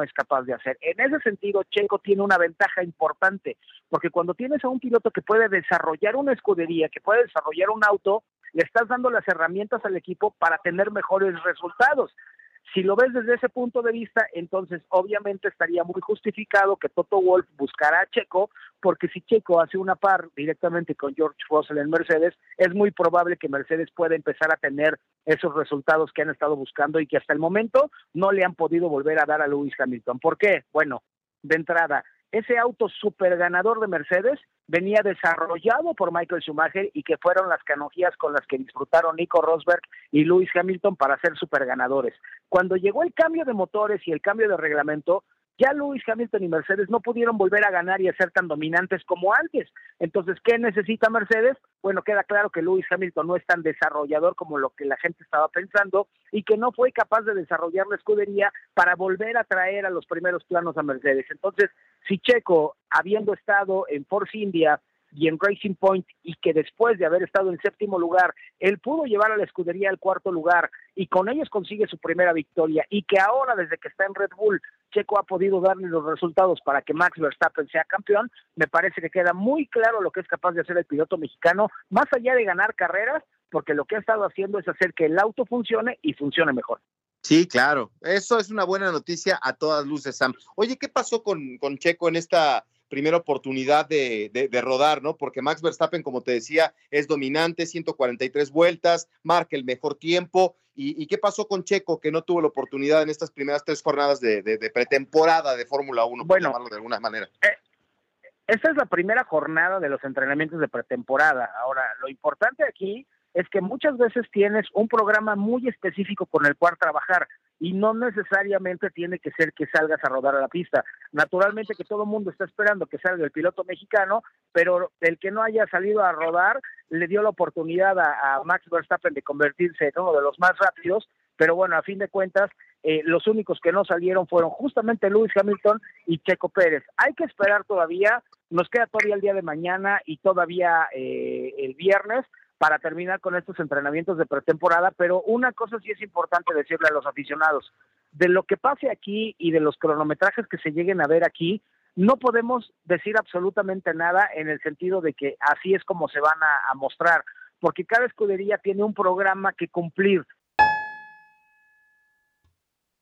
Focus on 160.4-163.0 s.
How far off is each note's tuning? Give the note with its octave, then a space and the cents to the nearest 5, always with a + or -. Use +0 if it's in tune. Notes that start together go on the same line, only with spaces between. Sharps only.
G#5 +45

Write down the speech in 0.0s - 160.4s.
es capaz de hacer. En ese sentido, Checo tiene una ventaja importante, porque cuando tienes a un piloto que puede desarrollar una escudería, que puede desarrollar un auto, le estás dando las herramientas al equipo para tener mejores resultados. Si lo ves desde ese punto de vista, entonces obviamente estaría muy justificado que Toto Wolf buscara a Checo, porque si Checo hace una par directamente con George Russell en Mercedes, es muy probable que Mercedes pueda empezar a tener esos resultados que han estado buscando y que hasta el momento no le han podido volver a dar a Lewis Hamilton. ¿Por qué? Bueno, de entrada, ese auto super ganador de Mercedes venía desarrollado por Michael Schumacher y que fueron las canogías con las que disfrutaron Nico Rosberg y Lewis Hamilton para ser super ganadores. Cuando llegó el cambio de motores y el cambio de reglamento, Ya Lewis Hamilton y Mercedes no pudieron volver a ganar y a ser tan dominantes como antes. Entonces, ¿qué necesita Mercedes? Bueno, queda claro que Lewis Hamilton no es tan desarrollador como lo que la gente estaba pensando y que no fue capaz de desarrollar la escudería para volver a traer a los primeros planos a Mercedes. Entonces, si Checo, habiendo estado en Force India, y en Racing Point y que después de haber estado en séptimo lugar, él pudo llevar a la escudería al cuarto lugar y con ellos consigue su primera victoria y que ahora desde que está en Red Bull Checo ha podido darle los resultados para que Max Verstappen sea campeón, me parece que queda muy claro lo que es capaz de hacer el piloto mexicano, más allá de ganar carreras, porque lo que ha estado haciendo es hacer que el auto funcione y funcione mejor. Sí, claro. Eso es una buena noticia a todas luces, Sam. Oye, ¿qué pasó con, Checo en esta primera oportunidad de, de, rodar, ¿no? Porque Max Verstappen, como te decía, es dominante, 143 vueltas, marca el mejor tiempo. ¿Y, qué pasó con Checo, que no tuvo la oportunidad en estas primeras tres jornadas de, de pretemporada de Fórmula 1, por llamarlo de alguna manera? Eh, esta es la primera jornada de los entrenamientos de pretemporada. Ahora, lo importante aquí es que muchas veces tienes un programa muy específico con el cual trabajar y no necesariamente tiene que ser que salgas a rodar a la pista. Naturalmente que todo el mundo está esperando que salga el piloto mexicano, pero el que no haya salido a rodar le dio la oportunidad a, Max Verstappen de convertirse en uno de los más rápidos, pero bueno, a fin de cuentas, eh, los únicos que no salieron fueron justamente Lewis Hamilton y Checo Pérez. Hay que esperar todavía, nos queda todavía el día de mañana y todavía eh, el viernes para terminar con estos entrenamientos de pretemporada, pero una cosa sí es importante decirle a los aficionados, de lo que pase aquí y de los cronometrajes que se lleguen a ver aquí, no podemos decir absolutamente nada en el sentido de que así es como se van a, a mostrar, porque cada escudería tiene un programa que cumplir,